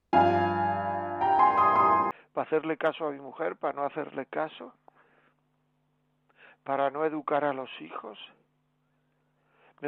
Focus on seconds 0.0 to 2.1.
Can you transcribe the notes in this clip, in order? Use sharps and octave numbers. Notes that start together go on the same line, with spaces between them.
G2 F3 F5 G#5
G5 A#5
G#5 C6
C6 D#6
C6 D#6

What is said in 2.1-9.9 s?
¿Para hacerle caso a mi mujer? ¿Para no hacerle caso? ¿Para no educar a los hijos? Me